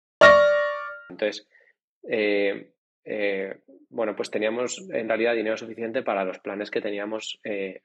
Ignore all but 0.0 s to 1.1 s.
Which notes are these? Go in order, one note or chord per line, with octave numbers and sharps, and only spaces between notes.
D5 C#6 F6 A#6